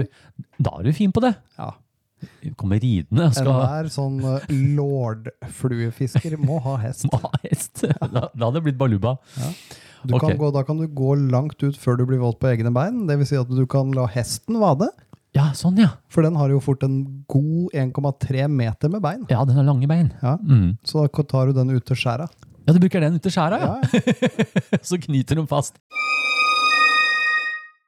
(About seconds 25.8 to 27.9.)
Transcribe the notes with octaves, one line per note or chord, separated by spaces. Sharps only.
D#6 D7
A#6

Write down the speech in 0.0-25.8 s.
du, da er du fin på det. Ja. Komme ridende. Skal Enhver sånn eh, lordfluefisker må ha hest. må ha hest. Da, da hadde det blitt baluba. Du Okay. kan gå, da kan du gå langt ut før du blir våt på egne bein. Det vil si at du kan la hesten vade. Ja, sånn ja. For den har jo fort en god 1,3 meter med bein. Ja, den har lange bein. Ja. Mm. Så da tar du den ut til skjæra. Ja, du bruker den ut til skjæra, ja. Ja, Så knyter de fast.